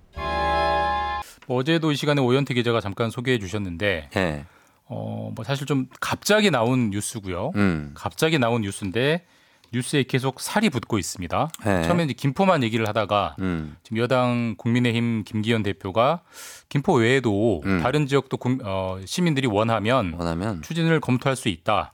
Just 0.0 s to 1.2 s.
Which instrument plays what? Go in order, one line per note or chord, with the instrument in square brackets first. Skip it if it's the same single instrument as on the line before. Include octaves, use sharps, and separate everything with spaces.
[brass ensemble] A1 G3 E5 [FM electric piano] D2 C#6 C7 [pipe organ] F4 [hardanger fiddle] G#5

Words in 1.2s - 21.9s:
뭐 어제도 이 시간에 오현태 기자가 잠깐 소개해 주셨는데 예. 어, 뭐 사실 좀 갑자기 나온 뉴스고요. 음. 갑자기 나온 뉴스인데 뉴스에 계속 살이 붙고 있습니다. 네. 처음에 이제 김포만 얘기를 하다가 음. 지금 여당 국민의힘 김기현 대표가 김포 외에도 음. 다른 지역도 국- 어, 시민들이 원하면 원하면 추진을 검토할 수 있다.